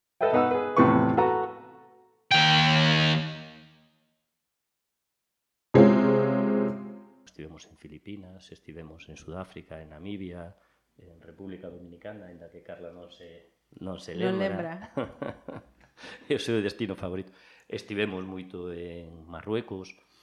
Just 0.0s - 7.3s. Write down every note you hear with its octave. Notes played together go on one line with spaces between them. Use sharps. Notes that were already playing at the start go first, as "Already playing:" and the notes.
A4 B4 D#5 E5 G5
B2 D#4 B4 F#5 E6
G#4 B4
E2 A2 C3 F3 B4 C#6
F#4 A4 B4 A#5
D#2 G5
C3 G#3 C4 C#4 F4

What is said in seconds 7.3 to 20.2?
estivemos en Filipinas, estivemos en Sudáfrica, en Namibia, en República Dominicana, ainda que Carla non se, non se lembra. Non lembra. é o seu destino favorito. Estivemos moito en Marruecos.